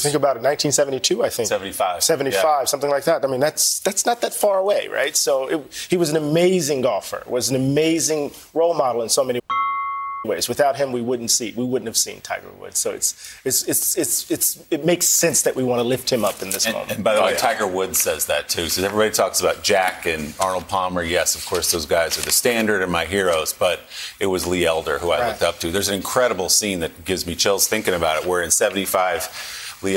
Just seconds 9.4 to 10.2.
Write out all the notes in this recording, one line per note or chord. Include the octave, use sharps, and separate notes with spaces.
C#6 E6 C7